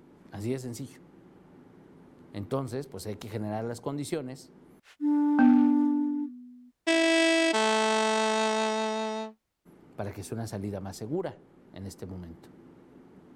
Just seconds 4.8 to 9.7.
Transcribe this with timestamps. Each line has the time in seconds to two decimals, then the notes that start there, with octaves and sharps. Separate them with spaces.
5.01 D4
5.39 B3
6.87 E4
7.54 A3